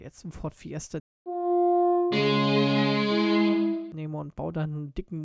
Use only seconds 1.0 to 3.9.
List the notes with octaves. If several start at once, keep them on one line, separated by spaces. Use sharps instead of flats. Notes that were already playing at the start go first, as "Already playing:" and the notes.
F4
C#3 G#3
E4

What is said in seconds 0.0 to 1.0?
jetzt einen Ford Fiesta